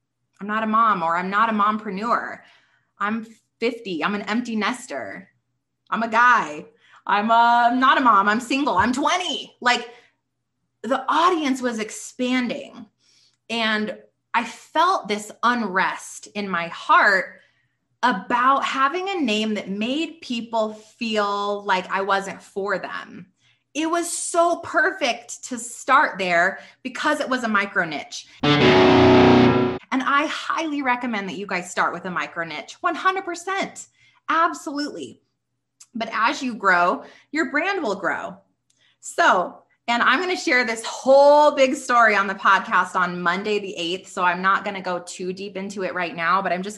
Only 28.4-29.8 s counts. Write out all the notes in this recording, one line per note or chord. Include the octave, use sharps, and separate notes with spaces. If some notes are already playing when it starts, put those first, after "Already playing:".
D3
F#2 B2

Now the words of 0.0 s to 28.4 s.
I'm not a mom, or I'm not a mompreneur. I'm 50. I'm an empty nester. I'm a guy. I'm a, not a mom. I'm single. I'm 20. Like the audience was expanding. And I felt this unrest in my heart about having a name that made people feel like I wasn't for them. It was so perfect to start there because it was a micro niche.